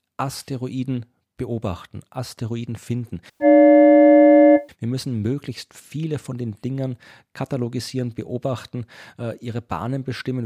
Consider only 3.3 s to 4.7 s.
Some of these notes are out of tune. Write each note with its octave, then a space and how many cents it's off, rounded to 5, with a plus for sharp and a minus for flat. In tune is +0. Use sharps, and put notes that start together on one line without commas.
D#4 -45 D5 -40 F5 +0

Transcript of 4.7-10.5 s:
Wir müssen möglichst viele von den Dingern katalogisieren, beobachten, äh, ihre Bahnen bestimmen.